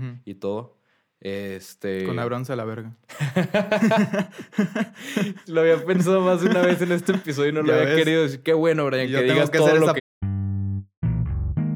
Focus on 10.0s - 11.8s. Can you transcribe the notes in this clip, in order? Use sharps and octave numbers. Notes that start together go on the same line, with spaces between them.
G2
B1 A#2 E3
F#1 C#2
D#3 G#3 A#3